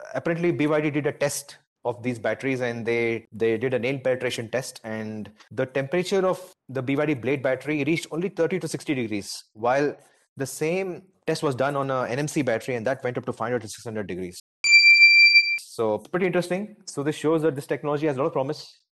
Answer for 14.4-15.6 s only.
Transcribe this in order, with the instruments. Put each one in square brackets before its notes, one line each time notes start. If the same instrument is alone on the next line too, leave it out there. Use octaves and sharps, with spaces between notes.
[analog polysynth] D7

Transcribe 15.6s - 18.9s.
So pretty interesting. So this shows that this technology has a lot of promise.